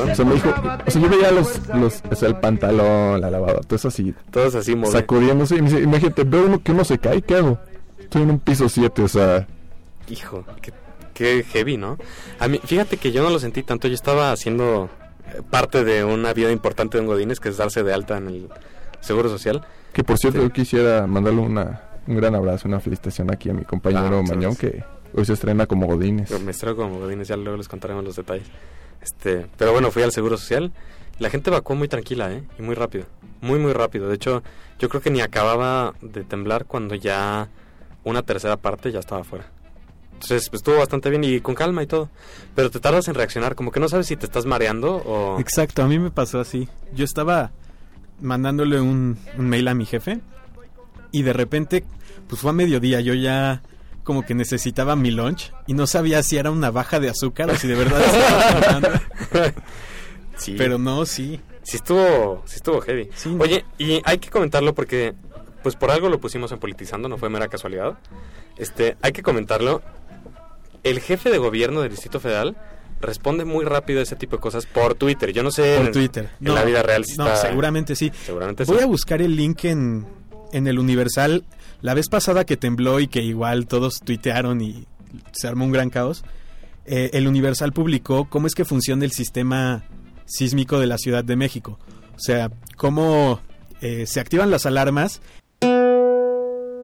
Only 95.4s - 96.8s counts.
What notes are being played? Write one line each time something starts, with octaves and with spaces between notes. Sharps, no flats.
B3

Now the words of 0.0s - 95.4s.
O sea, me dijo, o sea, yo veía los, los, o sea, el pantalón, la lavadora, todo eso así, Todos así mover. sacudiéndose. Y me dice, imagínate, veo uno que uno se cae, ¿qué hago? Estoy en un piso 7, o sea, Hijo, qué, qué heavy, ¿no? A mí, fíjate que yo no lo sentí tanto. Yo estaba haciendo eh, parte de una vida importante de un Godínez, que es darse de alta en el Seguro Social. que por cierto Sí. yo quisiera mandarle una, un gran abrazo, una felicitación aquí a mi compañero Ah, Mañón, que hoy se estrena como Godines. Me estreno como Godínez, ya luego les contaremos los detalles. Este, pero bueno, fui al Seguro Social. La gente evacuó muy tranquila, ¿eh? Y muy rápido. Muy, muy rápido. De hecho, yo creo que ni acababa de temblar cuando ya una tercera parte ya estaba fuera. Entonces, pues, estuvo bastante bien y con calma y todo. Pero te tardas en reaccionar, como que no sabes si te estás mareando o... Exacto, a mí me pasó así. Yo estaba mandándole un, un mail a mi jefe y de repente, pues fue a mediodía, yo ya como que necesitaba mi lunch y no sabía si era una baja de azúcar o si de verdad estaba. Sí. Pero no, sí. Sí estuvo, sí estuvo heavy. Sí, no. Oye, y hay que comentarlo porque, pues por algo lo pusimos en Politizando, no fue mera casualidad. Este, hay que comentarlo. El jefe de gobierno del Distrito Federal responde muy rápido a ese tipo de cosas por Twitter. Yo no sé Por en- Twitter. en la vida real si No, está- seguramente sí. Seguramente sí. Voy a buscar el link en, en el Universal. La vez pasada que tembló y que igual todos tuitearon y se armó un gran caos, eh, el Universal publicó cómo es que funciona el sistema sísmico de la Ciudad de México. O sea, cómo eh, se activan las alarmas